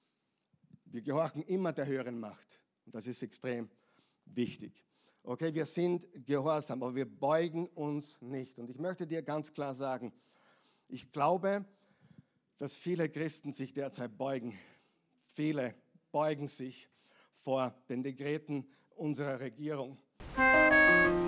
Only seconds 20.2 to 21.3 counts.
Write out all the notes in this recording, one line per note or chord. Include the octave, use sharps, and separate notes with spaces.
C4 C5
D#4
D#4 C#5
F3
F3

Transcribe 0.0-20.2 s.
Wir gehorchen immer der höheren Macht. Und das ist extrem wichtig. Okay, wir sind gehorsam, aber wir beugen uns nicht. Und ich möchte dir ganz klar sagen, ich glaube, dass viele Christen sich derzeit beugen. Viele beugen sich vor den Dekreten unserer Regierung.